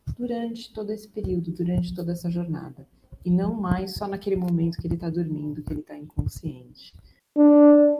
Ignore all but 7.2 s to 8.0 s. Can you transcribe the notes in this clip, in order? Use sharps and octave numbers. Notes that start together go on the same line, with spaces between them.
D4